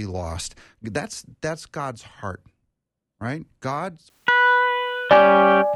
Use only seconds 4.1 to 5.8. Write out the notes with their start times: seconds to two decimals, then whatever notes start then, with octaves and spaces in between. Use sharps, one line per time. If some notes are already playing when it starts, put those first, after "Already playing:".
4.28 B4
5.11 G3 C#4 G4 D5 G#5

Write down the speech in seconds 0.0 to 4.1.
lost. That's, that's God's heart, right? God's